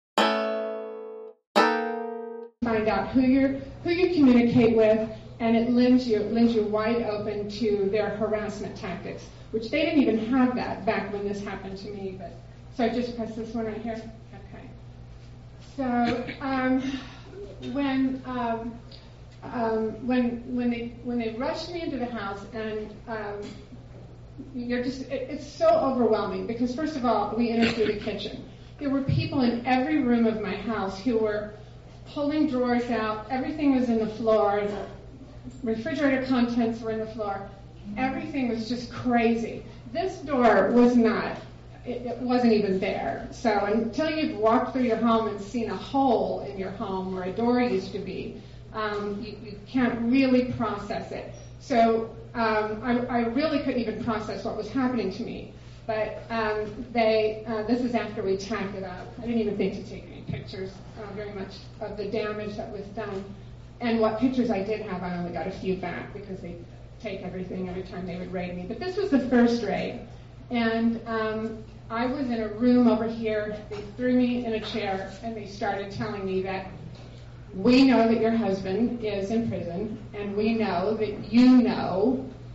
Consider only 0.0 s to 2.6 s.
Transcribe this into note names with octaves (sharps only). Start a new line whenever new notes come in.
A3 B3 C#4 E4
A#3 D#4 G4 A4 B4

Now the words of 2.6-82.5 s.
find out who you who you communicate with, and it lends you lends you wide open to their harassment tactics, which they didn't even have that back when this happened to me. But so I just press this one right here. Okay. So um, when um, um, when when they when they rushed me into the house and um, you're just it, it's so overwhelming because first of all we entered through the kitchen. There were people in every room of my house who were pulling drawers out. Everything was in the floor. The refrigerator contents were in the floor. Everything was just crazy. This door was not. It, it wasn't even there. So until you've walked through your home and seen a hole in your home where a door used to be, um, you, you can't really process it. So um, I, I really couldn't even process what was happening to me. But um, they, uh, this is after we tacked it up. I didn't even think to take any pictures uh, very much of the damage that was done. And what pictures I did have, I only got a few back because they take everything every time they would raid me. But this was the first raid. And um, I was in a room over here. They threw me in a chair and they started telling me that we know that your husband is in prison, and we know that you know